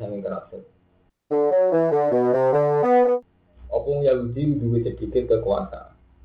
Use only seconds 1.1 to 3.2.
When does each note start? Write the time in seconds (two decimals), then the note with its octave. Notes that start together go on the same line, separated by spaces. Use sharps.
1.31 D3
1.51 F#3
1.72 E3
1.91 D3
2.12 B2
2.33 C3
2.53 D3
2.83 B3
3.06 B3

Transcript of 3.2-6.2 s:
Apa Yahudi duwe sedikit kekuasaan.